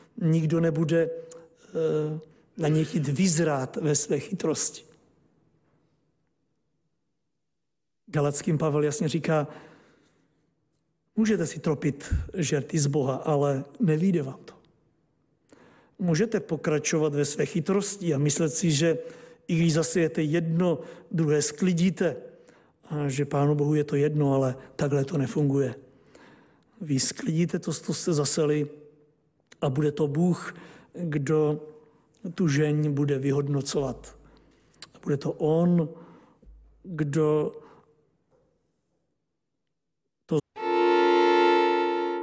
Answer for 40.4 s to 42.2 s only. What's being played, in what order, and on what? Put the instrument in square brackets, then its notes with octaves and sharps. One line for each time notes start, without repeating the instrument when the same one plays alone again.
[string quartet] C#4 F4 A4 A#4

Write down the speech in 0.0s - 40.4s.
Nikdo nebude eh, na něj chtít vyzrát ve své chytrosti. Galackým Pavel jasně říká, můžete si tropit žerty z Boha, ale nevíde vám to. Můžete pokračovat ve své chytrosti a myslet si, že i když zasijete jedno, druhé sklidíte, že Pánu Bohu je to jedno, ale takhle to nefunguje. Vy sklidíte to, co jste zaseli a bude to Bůh, kdo tu žeň bude vyhodnocovat. Bude to On, kdo to